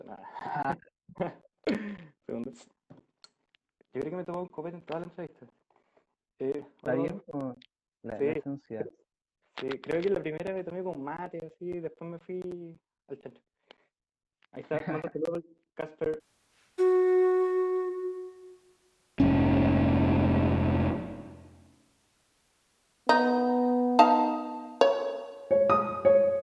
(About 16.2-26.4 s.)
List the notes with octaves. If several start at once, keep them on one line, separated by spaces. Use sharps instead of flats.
F#4
F1 G#2 C#4
B3 D#4
D#4 F5 A5
C#5
C#5
D#6
C#5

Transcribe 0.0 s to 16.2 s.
Nada. Segundo. Yo creo que me tomó un copete en toda la entrevista. Eh, ¿Está bien? o La, Sí. esencia. Sí, creo que la primera me tomé con mate, así, después me fui al chancho. Ahí está, mando saludos al Casper